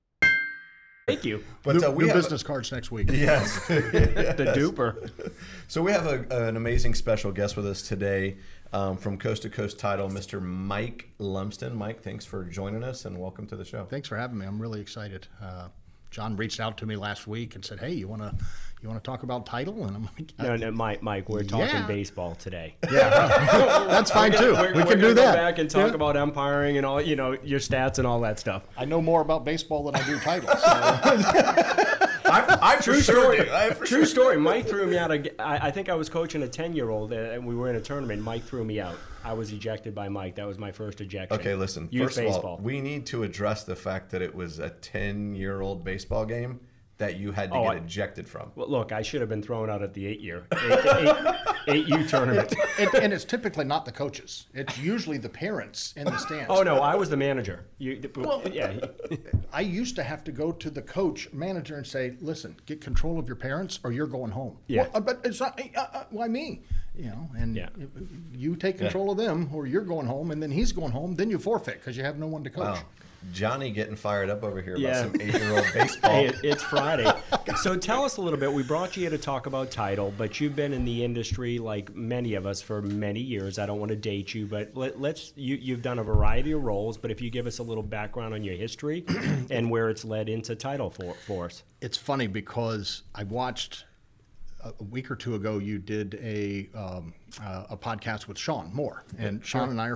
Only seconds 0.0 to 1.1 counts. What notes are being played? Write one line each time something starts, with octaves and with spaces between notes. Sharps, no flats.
G6 C7